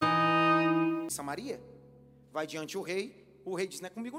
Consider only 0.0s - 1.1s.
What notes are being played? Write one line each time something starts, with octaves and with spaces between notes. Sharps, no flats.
E3 D#4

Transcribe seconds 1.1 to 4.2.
Samaria, vai diante o rei, o rei diz: Não é comigo,